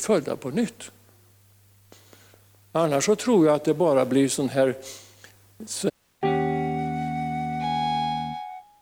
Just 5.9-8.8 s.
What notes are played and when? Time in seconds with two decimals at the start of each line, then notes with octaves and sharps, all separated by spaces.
6.23 D#2 C#4 G4 F#5
7.60 G#5